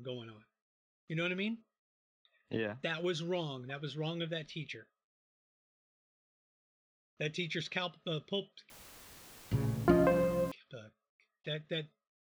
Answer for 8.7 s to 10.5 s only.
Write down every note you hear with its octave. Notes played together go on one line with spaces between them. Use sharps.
A1 A#2 C#3
C2 F3 C#4 F4 D#5
C5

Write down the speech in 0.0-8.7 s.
going on. You know what i mean? Yeah. that was wrong. That was wrong of that teacher. That teacher's culp uh, pulp